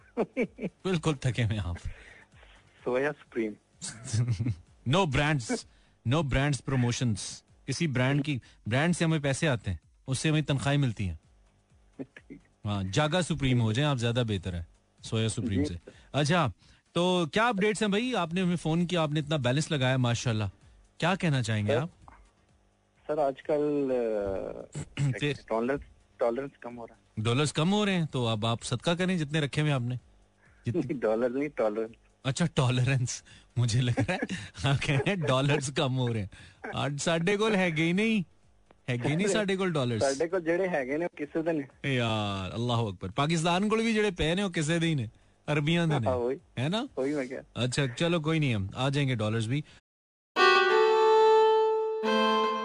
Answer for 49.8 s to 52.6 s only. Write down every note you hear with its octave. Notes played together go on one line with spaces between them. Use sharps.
F#4 G4
A4
A3 C5